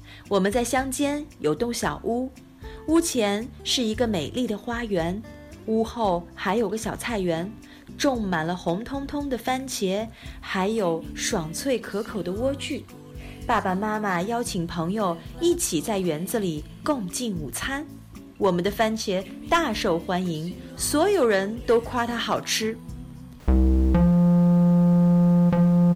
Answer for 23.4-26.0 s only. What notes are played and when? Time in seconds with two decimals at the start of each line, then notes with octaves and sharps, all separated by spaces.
23.48 C2
23.94 F3
25.52 F3